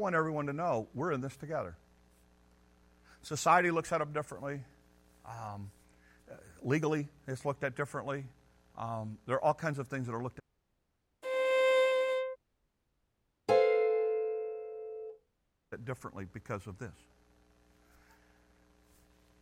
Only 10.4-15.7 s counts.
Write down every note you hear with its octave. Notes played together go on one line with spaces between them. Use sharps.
C5
A4 B4 C5 F5 G#5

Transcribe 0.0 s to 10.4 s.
want everyone to know we're in this together. Society looks at them differently. Um, legally, it's looked at differently. Um, there are all kinds of things that are looked